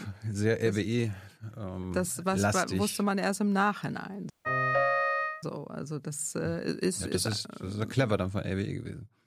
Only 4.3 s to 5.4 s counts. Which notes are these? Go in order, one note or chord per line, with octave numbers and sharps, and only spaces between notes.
C3 D#5
C#5 F5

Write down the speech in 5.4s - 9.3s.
So, also das äh, ist. Ja, das ist, das ist clever dann von RWE gewesen.